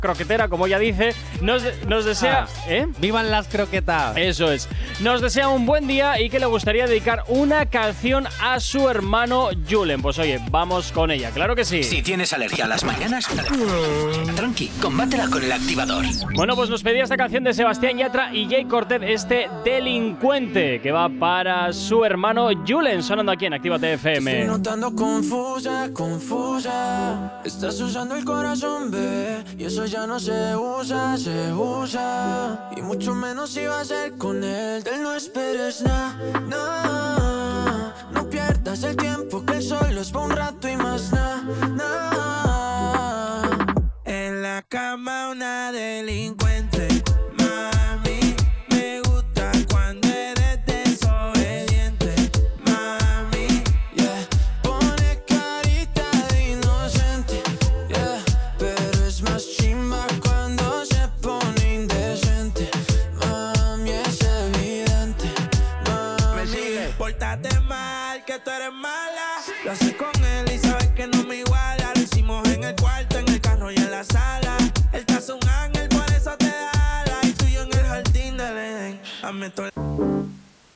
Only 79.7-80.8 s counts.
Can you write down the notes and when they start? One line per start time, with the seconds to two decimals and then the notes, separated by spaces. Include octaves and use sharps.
79.76 D2
79.98 D3 G3 C4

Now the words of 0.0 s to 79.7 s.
croquetera, como ya dice, nos, nos desea... Ah. ¿Eh? ¡Vivan las croquetas! Eso es. Nos desea un buen día y que le gustaría dedicar una canción a su hermano Julen. Pues oye, vamos con ella, claro que sí. Si tienes alergia a las mañanas, tranqui, combátela con el activador. Bueno, pues nos pedía esta canción de Sebastián Yatra y Jay Cortez, este delincuente, que va para su hermano Julen, sonando aquí en Activa Estoy FM. notando confusa, confusa. Estás usando el corazón, bebé. Y eso ya no se usa, se usa. Y mucho menos si va a ser con él. De él no esperes nada, nada. No pierdas el tiempo, que el solo es para un rato y más nada, nada. En la cama, una delincuente. Todas